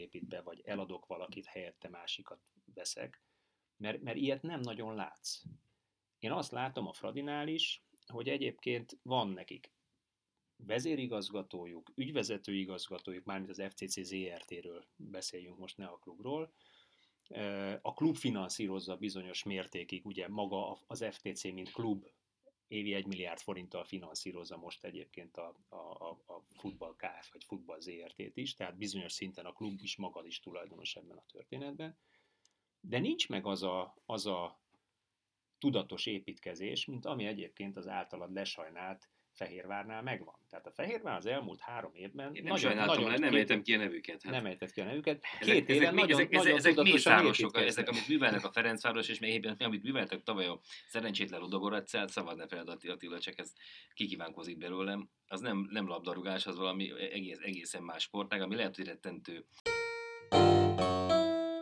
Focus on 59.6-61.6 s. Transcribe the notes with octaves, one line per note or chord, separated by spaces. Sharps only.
A#4
G2 D3 D#3 F4
F#2 C#6
E4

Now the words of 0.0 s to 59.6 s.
épít be, vagy eladok valakit, helyette másikat veszek, mert, mert ilyet nem nagyon látsz. Én azt látom a Fradinál is, hogy egyébként van nekik vezérigazgatójuk, ügyvezetőigazgatójuk, mármint az FCC ZRT-ről beszéljünk most, ne a klubról, a klub finanszírozza bizonyos mértékig, ugye maga az FTC, mint klub évi 1 milliárd forinttal finanszírozza most egyébként a, a, a futball KF vagy futball ZRT-t is, tehát bizonyos szinten a klub is maga is tulajdonos ebben a történetben. De nincs meg az a, az a tudatos építkezés, mint ami egyébként az általad lesajnált Fehérvárnál megvan. Tehát a Fehérvár az elmúlt három évben Én nem nagyon, nagyon nem ejtem ki a nevüket. Hát. Nem ejtett ki a nevüket. Két ezek, éven ezek, nagyon, ezek, nagyon ezek, mészárosok, ezek, amit művelnek a Ferencváros, és még amit műveltek tavaly a szerencsétlen Ludogoracát, szabad ne feled Attila, csak ez kikívánkozik belőlem. Az nem, nem labdarúgás, az valami egész, egészen más sportág, ami lehet, hogy rettentő